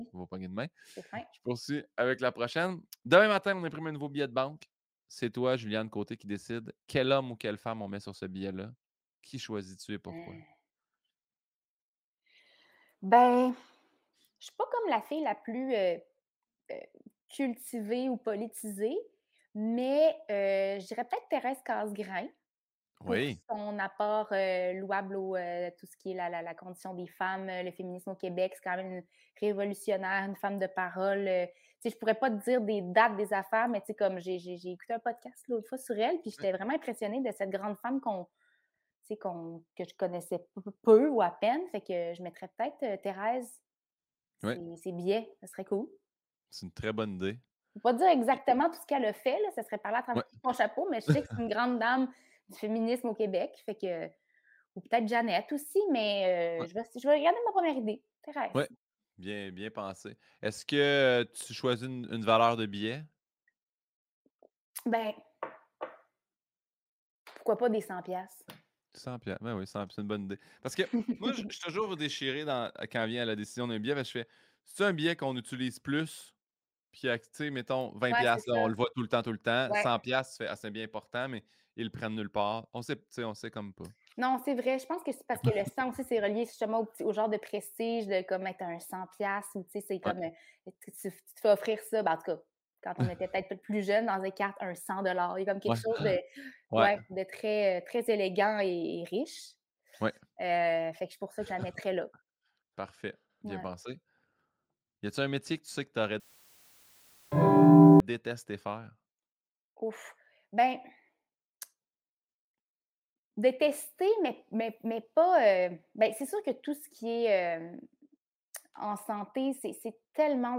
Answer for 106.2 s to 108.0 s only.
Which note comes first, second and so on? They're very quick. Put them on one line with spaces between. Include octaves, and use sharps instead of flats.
D3 E3 B3 G3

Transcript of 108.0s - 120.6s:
détesté faire? Ouf. Ben, détester, mais, mais, mais pas. euh, ben, c'est sûr que tout ce qui est euh, en santé, c'est c'est tellement